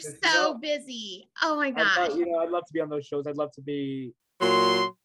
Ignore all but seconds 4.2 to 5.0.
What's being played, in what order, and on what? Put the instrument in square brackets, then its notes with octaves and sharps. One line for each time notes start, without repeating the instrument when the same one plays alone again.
[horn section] A#2 F#3 C6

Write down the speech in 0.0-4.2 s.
so busy. Oh my gosh. you know, I'd love to be on those shows. I'd love to be